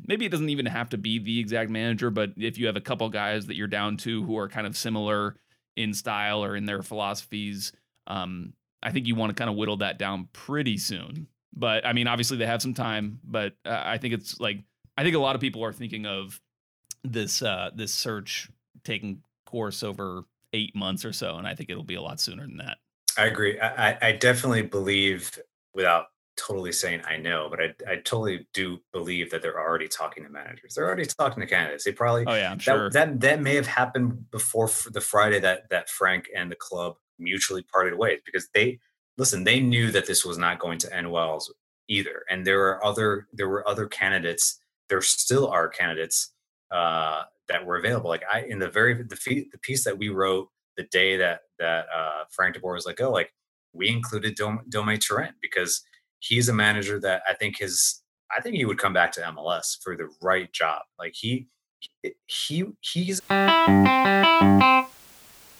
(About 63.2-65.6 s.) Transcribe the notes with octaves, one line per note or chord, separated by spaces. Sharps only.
G3
E4
G2
C4
G3
E4
G2
C4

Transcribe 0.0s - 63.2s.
Maybe it doesn't even have to be the exact manager, but if you have a couple guys that you're down to who are kind of similar in style or in their philosophies, um, I think you want to kind of whittle that down pretty soon. But I mean, obviously they have some time, but uh, I think it's like I think a lot of people are thinking of this uh, this search taking course over eight months or so, and I think it'll be a lot sooner than that. I agree. I, I definitely believe, without totally saying I know, but I, I totally do believe that they're already talking to managers. They're already talking to candidates. They probably oh yeah, I'm sure that that, that may have happened before the Friday that that Frank and the club mutually parted ways because they listen, they knew that this was not going to end well either, and there are other there were other candidates. There still are candidates uh, that were available. Like I in the very the, the piece that we wrote the day that that uh, Frank de Boer was like, oh, like we included Dome, Dome Torrent because he's a manager that I think his I think he would come back to MLS for the right job. Like he he he's